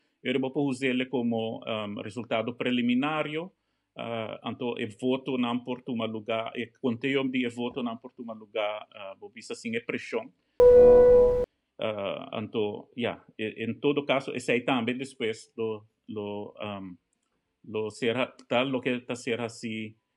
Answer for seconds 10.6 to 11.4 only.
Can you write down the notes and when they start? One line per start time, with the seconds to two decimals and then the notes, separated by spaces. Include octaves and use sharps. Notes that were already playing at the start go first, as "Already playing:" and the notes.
Already playing: B4
10.72 G#2 D#3 F#3 A#3
11.01 B2 G#3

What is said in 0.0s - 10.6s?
eu vou usar ele como um, resultado preliminar. Uh, então, o voto não por um lugar, o conteúdo de voto não por um lugar, uh, vou dizer assim, é pressão.